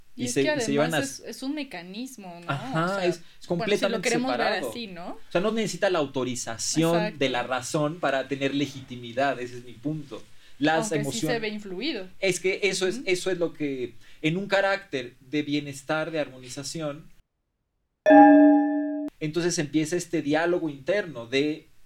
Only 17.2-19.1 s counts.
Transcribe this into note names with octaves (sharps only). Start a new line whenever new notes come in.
D4 D#5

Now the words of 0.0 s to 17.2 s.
Y, es que además es, un mecanismo, ¿no? Ajá, es, completamente separado. ¿no? O sea, no necesita la autorización de la razón para tener legitimidad, ese es mi punto. Las emociones. Sí se ve influido. Es que eso es, eso es lo que, en un carácter de bienestar, de armonización,